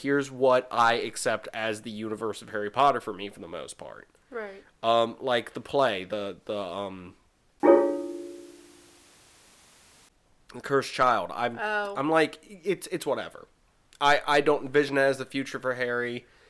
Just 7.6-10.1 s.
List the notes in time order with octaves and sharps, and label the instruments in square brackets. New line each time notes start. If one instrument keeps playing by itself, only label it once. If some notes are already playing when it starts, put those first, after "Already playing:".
[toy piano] D4 E4 F4 G#4 A4 C#5